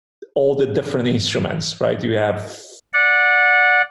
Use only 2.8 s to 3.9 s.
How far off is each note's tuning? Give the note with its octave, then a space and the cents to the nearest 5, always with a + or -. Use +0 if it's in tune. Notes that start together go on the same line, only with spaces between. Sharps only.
D5 +0 F#5 -20